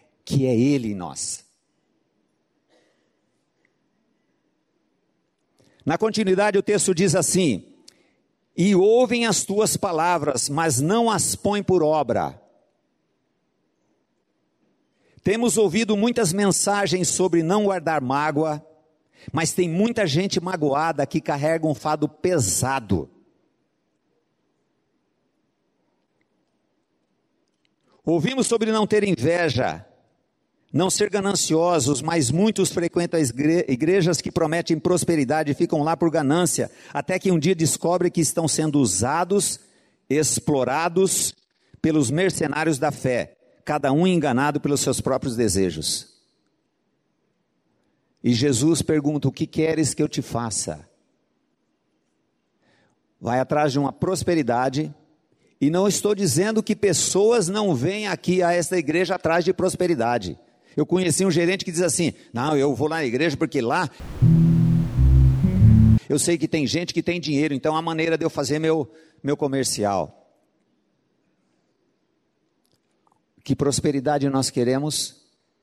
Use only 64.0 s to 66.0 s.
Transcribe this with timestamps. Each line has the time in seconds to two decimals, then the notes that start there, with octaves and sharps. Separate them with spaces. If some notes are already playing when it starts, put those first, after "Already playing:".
64.22 B2 E3
64.97 C2
65.43 G1 F#3
65.60 D#2 A2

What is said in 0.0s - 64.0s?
que é Ele em nós. Na continuidade, o texto diz assim: E ouvem as tuas palavras, mas não as põem por obra. Temos ouvido muitas mensagens sobre não guardar mágoa, mas tem muita gente magoada que carrega um fado pesado. Ouvimos sobre não ter inveja, não ser gananciosos, mas muitos frequentam as igrejas que prometem prosperidade e ficam lá por ganância, até que um dia descobrem que estão sendo usados, explorados pelos mercenários da fé, cada um enganado pelos seus próprios desejos. E Jesus pergunta: O que queres que eu te faça? Vai atrás de uma prosperidade e não estou dizendo que pessoas não vêm aqui a esta igreja atrás de prosperidade. Eu conheci um gerente que diz assim: Não, eu vou lá na igreja porque lá